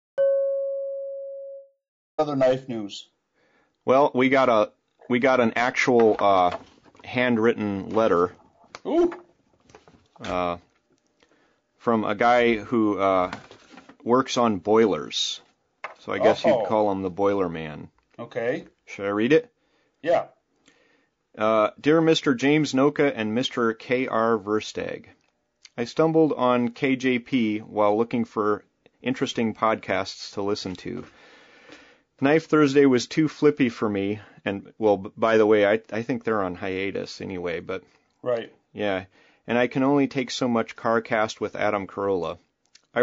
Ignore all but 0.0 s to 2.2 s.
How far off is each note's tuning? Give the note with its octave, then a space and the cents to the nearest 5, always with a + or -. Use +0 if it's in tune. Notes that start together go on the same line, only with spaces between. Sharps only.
C#5 -15